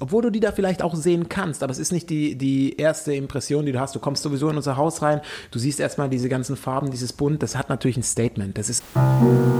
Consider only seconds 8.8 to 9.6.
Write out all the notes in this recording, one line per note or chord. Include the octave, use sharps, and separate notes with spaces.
C2
B2 F#3 A#3